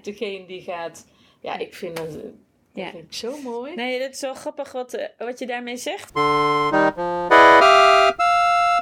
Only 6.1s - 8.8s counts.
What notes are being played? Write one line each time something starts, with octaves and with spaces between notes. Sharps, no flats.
D3 C6
D#3 G3 D#4
F3
E4 G#4 B4 D5 D#5 F#5
G4 E5 F5 D6 D#6 F6
F5 E6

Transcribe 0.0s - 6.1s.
degene die gaat. Ja, ik vind dat, dat Ja. vind ik zo mooi. Nee, dat is wel grappig wat, eh, wat je daarmee zegt.